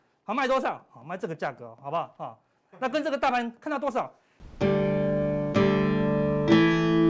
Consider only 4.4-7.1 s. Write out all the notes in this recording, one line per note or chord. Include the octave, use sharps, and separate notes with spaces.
D2 D3 G3
D2 D3 G3
E3 A3 E4